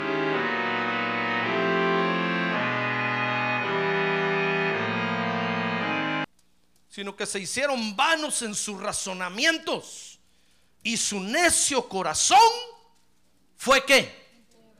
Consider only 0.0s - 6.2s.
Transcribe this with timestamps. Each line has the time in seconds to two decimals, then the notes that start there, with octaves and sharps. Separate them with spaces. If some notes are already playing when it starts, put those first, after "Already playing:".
Already playing: D#3 G#3 C#4 E4 G4
0.32 A#2 F#3 B3 D#4 F#4
0.87 F#4
1.41 F3 A3 C4 E4 G4
1.97 C#5
2.51 B2 G#3 B3 D4 D#5
3.60 E3 G3 B3 D4 D#5
4.69 A2 F3 A#3
5.79 D#3 G#3 C4 D5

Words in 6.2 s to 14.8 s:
sino que se hicieron vanos en sus razonamientos y su necio corazón fue qué?